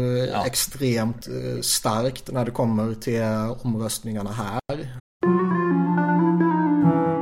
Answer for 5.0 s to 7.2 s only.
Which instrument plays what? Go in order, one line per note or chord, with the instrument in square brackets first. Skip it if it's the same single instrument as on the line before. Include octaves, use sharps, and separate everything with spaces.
[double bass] F#3 [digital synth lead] F4
[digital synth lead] F#4
E4
[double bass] F3 [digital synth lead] F4
[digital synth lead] C#4
D4
D4
D4
E4
E4
D#4
D4
[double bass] E3 [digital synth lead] C#4